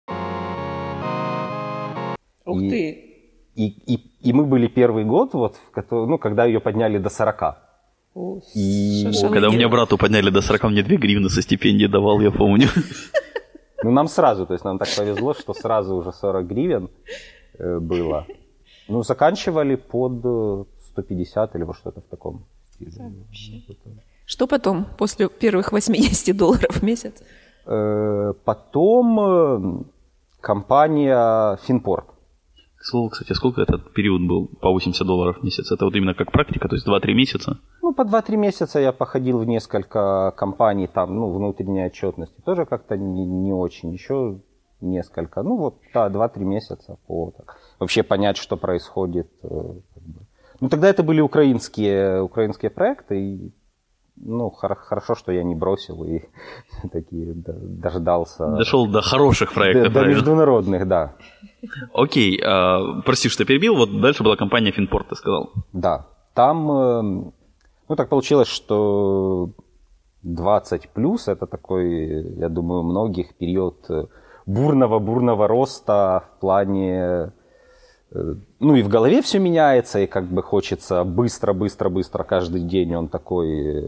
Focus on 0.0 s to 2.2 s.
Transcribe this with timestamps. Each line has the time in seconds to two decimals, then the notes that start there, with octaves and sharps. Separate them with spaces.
0.08 F#2 F3 G#3 C4 A#4 C#5
0.55 F2 C#3 G#3
1.01 C3 D#3 F#3 A#3 C5 D#5
1.49 C3 D#3 G#3
1.95 C3 F3 G#3 A#4 C#5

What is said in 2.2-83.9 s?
Ух И- ты! И, и, и мы были первый год, вот, в ну, когда ее подняли до 40. О, И- шашлыки. Когда у меня брату подняли до 40, мне 2 гривны со стипендии давал, я помню. Ну, нам сразу, то есть нам так повезло, что сразу уже 40 гривен э, было. Ну, заканчивали под э, 150 или вот что-то в таком стиле. Что потом, после первых 80 долларов в месяц? Э, Потом э, компания Финпорт. К слову, кстати, сколько этот период был по 80 долларов в месяц? Это вот именно как практика, то есть 2-3 месяца? Ну, по 2-3 месяца я походил в несколько компаний, там, ну, внутренней отчетности тоже как-то не, не очень. Еще несколько, ну, вот, да, 2-3 месяца по так. Вообще понять, что происходит. Э. Ну, тогда это были украинские, украинские проекты, и, ну, хор- хорошо, что я не бросил и таки д- дождался. Дошел до хороших до, проектов, до правильно? международных, да. Окей, а, прости, что перебил, вот дальше была компания Финпорт, ты сказал. Да, там, э, ну так получилось, что 20 плюс это такой, я думаю, многих период э, бурного-бурного роста в плане, э, ну и в голове все меняется, и как бы хочется быстро-быстро-быстро каждый день он такой